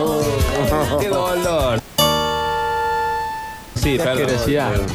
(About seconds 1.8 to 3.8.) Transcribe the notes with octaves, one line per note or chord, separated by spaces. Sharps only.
D#2 A#4 D5 A5 C#6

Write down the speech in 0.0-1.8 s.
¡Qué dolor!